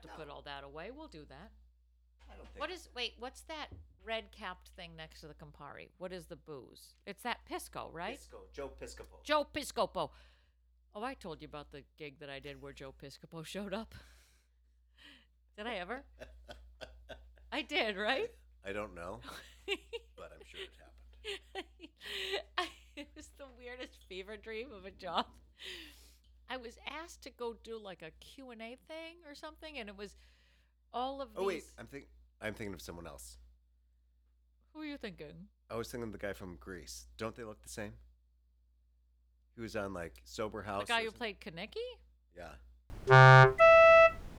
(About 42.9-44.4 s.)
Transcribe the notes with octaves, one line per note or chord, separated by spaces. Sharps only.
C3
E5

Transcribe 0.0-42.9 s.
to put all that away. We'll do that. I don't think. What is wait, what's that red capped thing next to the Campari? What is the booze? It's that Pisco, right? Pisco, Joe Piscopo. Joe Piscopo. Oh, I told you about the gig that I did where Joe Piscopo showed up. Did I ever? I did, right? I don't know, but I'm sure it happened. it was the weirdest fever dream of a job. I was asked to go do like a Q&A thing or something and it was all of these Oh wait, I'm think I'm thinking of someone else. Who are you thinking? I was thinking of the guy from Grease. Don't they look the same? He was on like Sober House. The guy who played Kenickie? Yeah.